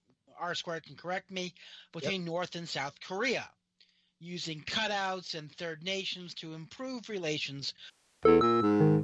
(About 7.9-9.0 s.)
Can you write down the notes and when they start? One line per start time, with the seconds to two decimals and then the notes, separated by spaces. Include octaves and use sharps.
8.25 E2 A4
8.41 A#2 E6
8.62 G#2
8.80 D#3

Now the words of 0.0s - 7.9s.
R squared can correct me between yep. North and South Korea using cutouts and third nations to improve relations.